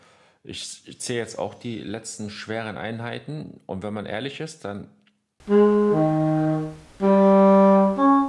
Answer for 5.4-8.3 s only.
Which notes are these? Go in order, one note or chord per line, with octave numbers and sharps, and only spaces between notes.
G#3
D#3
G3
C#4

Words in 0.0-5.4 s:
Ich zähle jetzt auch die letzten schweren Einheiten und wenn man ehrlich ist, dann